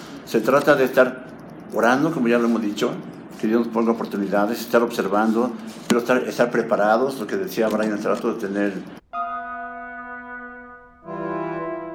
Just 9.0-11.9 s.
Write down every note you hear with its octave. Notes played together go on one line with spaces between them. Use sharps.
B3 F5 D#6
E3 G3 E4 F4